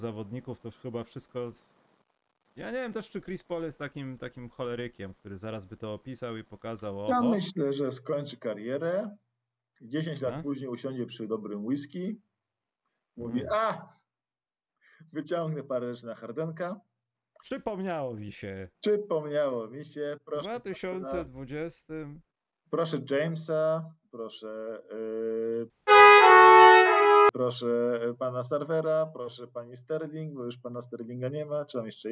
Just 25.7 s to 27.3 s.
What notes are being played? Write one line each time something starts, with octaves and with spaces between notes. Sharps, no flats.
G#4 B4
F#4 A4
E4 G#4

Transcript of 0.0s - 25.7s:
zawodników to chyba wszystko... Ja nie wiem też, czy Chris Paul jest takim, takim cholerykiem, który zaraz by to opisał i pokazał, o, Ja myślę, że skończy karierę. 10 lat A? później usiądzie przy dobrym whisky. Mówi, Hmm. a wyciągnę parę rzeczy na Hardenka. Przypomniało mi się. Przypomniało mi się, W proszę, 2020... proszę Jamesa, proszę, yy,